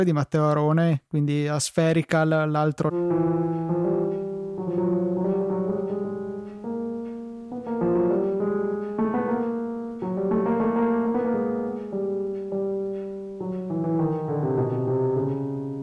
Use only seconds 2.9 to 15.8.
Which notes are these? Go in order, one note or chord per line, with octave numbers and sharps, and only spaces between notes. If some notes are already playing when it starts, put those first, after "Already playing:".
Already playing: F3
E3
F3
G3
F#3
F3
F#3
F3
F#3
G3
F#3
G3
F#3
G#3
G3
G#3
G#3
A#3
B3
A#3
F3
F#3
G3
G#3
A3
B3
A#3
F#3
G3
A3
A#3
A3
A#3
A#3
B3
A#3
G#3
G3
G3
F#3
E3
E3
D#3
D3
C3
B2
C3
C3
C#3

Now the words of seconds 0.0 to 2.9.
di Matteo Arone, quindi a Spherical, l'altro